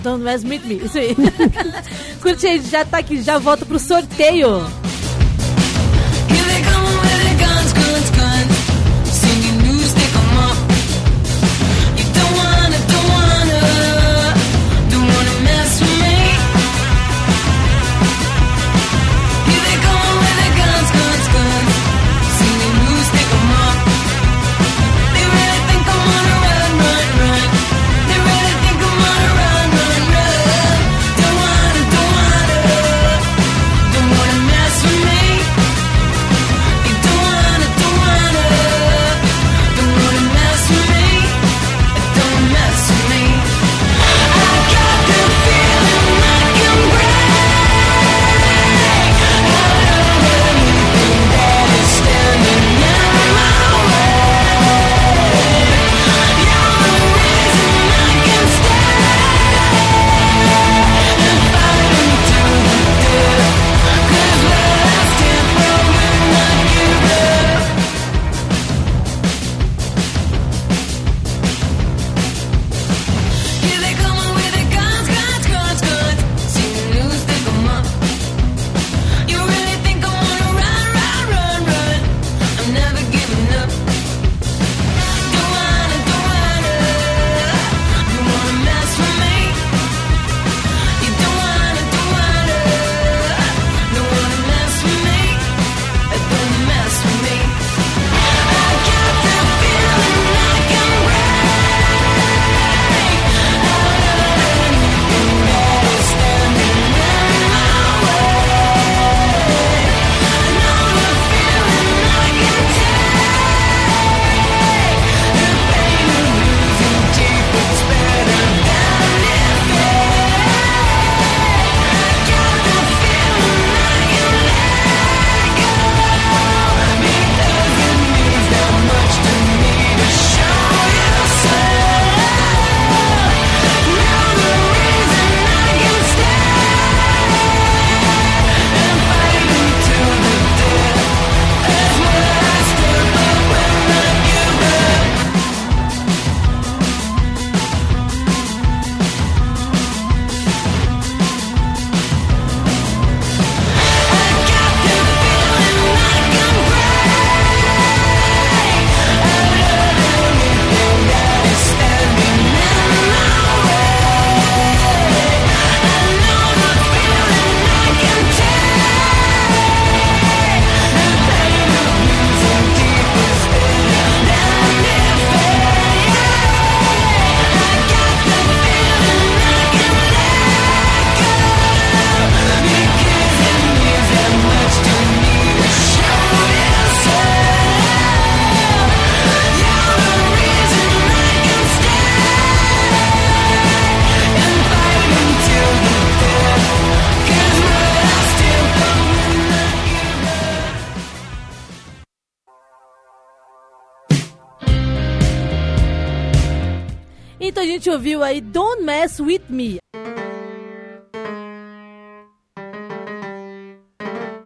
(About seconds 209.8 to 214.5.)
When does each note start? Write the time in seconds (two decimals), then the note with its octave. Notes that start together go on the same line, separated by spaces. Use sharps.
209.94 A3
210.05 A#3
210.16 G3 A3
211.14 A3
211.25 G#3
212.57 G3
212.73 G#3
212.89 G3 A3
213.07 G#3
213.22 G3
214.00 G#3
214.05 G3 A3
214.15 A#3
214.21 G3 A3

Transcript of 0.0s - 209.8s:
Don't mess with me. Isso aí. Curte aí, já tá aqui, já volta pro sorteio. Here they come guns, guns, guns. Ouviu aí Don't Mess With Me.